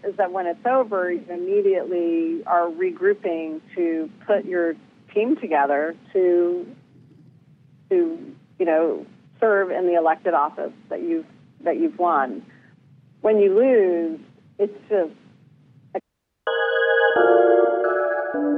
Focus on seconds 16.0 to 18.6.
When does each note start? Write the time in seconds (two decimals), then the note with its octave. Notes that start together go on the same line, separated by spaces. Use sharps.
16.47 A#4 C5 D#5 G#5 F#6 G#6
17.16 F4 F#4 A4 A#4 D5 F5
17.84 D5 E5 F#5 G#5
18.34 D4 B4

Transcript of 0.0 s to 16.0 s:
is that when it's over, you immediately are regrouping to put your team together to to you know serve in the elected office that you've that you've won. When you lose, it's just a